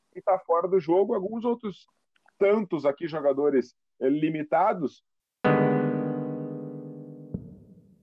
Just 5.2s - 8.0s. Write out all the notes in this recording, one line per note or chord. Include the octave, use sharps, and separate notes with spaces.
D3 D#3 G3 G#3 B3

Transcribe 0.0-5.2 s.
e tá fora do jogo. Alguns outros tantos aqui jogadores eh, limitados